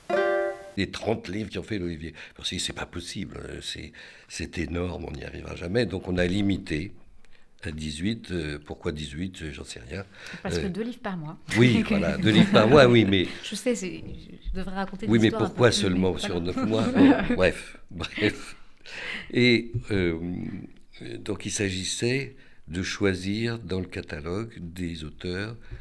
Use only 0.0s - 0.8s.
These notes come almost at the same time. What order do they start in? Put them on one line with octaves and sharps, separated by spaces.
F4 D5 G4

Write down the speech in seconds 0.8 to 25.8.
les 30 livres qui ont fait l'Olivier. On s'est dit c'est pas possible, euh, c'est, énorme, on n'y arrivera jamais. Donc on a limité à 18. euh, pourquoi 18 euh, J'en sais rien. Parce que deux livres par mois. Oui, voilà, deux livres par mois, oui, mais Je sais, je devrais raconter des oui, mais pourquoi plus- seulement mais sur voilà. neuf mois Bon, Bref, bref. Et donc il s'agissait de choisir dans le catalogue des auteurs